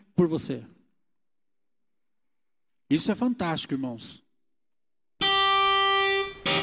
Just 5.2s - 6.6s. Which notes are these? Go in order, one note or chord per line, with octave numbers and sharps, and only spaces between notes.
G4
G4 C#5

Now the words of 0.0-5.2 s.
por você. Isso é fantástico, irmãos.